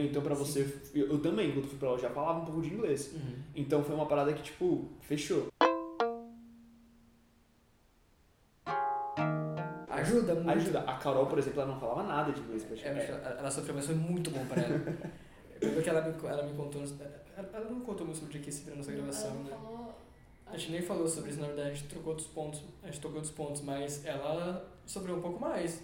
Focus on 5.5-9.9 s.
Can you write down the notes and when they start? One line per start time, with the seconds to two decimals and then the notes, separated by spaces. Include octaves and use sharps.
5.61 E4 B4 C5
6.00 A#3
8.66 F4 G4 G#4 C#5
9.17 D#3 A#3 E5
9.57 F3